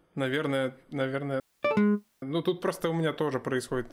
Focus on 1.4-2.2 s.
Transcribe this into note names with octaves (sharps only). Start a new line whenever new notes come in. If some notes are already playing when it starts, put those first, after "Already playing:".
D5
A4
G#3